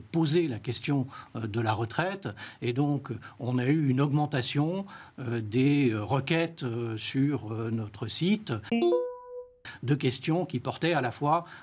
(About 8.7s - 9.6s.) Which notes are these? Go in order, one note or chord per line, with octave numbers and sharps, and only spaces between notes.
A#3
F4
B4